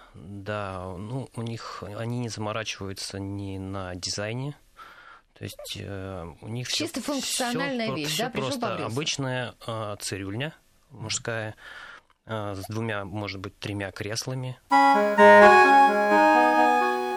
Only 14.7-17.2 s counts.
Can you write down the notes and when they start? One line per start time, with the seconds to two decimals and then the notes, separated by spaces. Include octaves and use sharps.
14.71 C#4 B5
14.94 G#3
15.18 G#3 A#5
15.41 F#4 G#5
15.64 C#4
15.87 G#3
16.11 D#4
16.34 B3
16.57 B3
16.81 F#4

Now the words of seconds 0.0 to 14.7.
Да, ну у них они не заморачиваются ни на дизайне, то есть э, у них чисто всё, функциональная всё, вещь, всё да, просто побрился. обычная э, цирюльня мужская э, с двумя, может быть, тремя креслами.